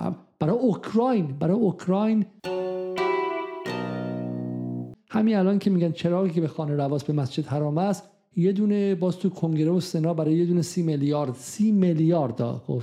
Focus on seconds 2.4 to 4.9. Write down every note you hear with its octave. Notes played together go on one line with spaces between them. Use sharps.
F#3 A5
E4 F#4 G4
B1 A#4 D#5 A5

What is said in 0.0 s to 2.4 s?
برای اوکراین برای اوکراین